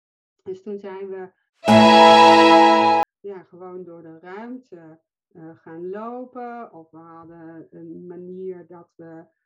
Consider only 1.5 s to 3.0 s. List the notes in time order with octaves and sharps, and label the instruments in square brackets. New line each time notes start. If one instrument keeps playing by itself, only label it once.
[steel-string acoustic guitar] A2 [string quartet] E4 B4 [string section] E5 A#5 [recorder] G#5